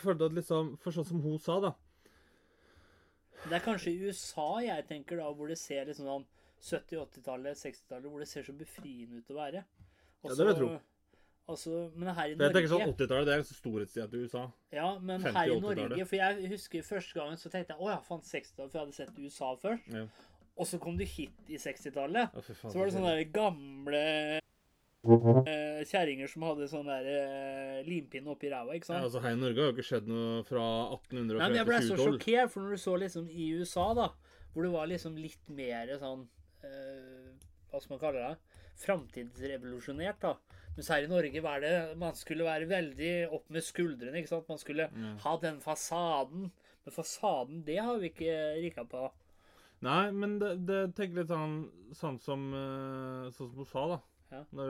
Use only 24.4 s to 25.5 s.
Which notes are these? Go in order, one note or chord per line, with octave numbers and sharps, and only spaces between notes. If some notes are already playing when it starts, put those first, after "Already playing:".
A#2
A#2
C3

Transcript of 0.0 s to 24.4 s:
følte at liksom For sånn som hun sa, da. Det er kanskje i USA jeg tenker da, hvor det ser litt sånn 70-, 80-tallet, 60-tallet, hvor det ser så befriende ut å være. Ja, det vil jeg tro. Altså, men her i Norge... jeg tenker sånn 80-tallet det er en storhetstid til USA. Ja, men her i Norge For jeg husker første gangen så tenkte jeg å ja, faen 60-tallet, for jeg hadde sett USA først. Ja. Og så kom du hit i 60-tallet. Å, Så var det sånne der gamle